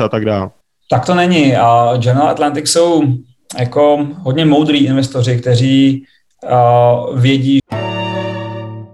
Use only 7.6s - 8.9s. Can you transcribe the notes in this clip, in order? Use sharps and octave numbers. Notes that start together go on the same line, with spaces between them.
A2 F#3 D5 A#5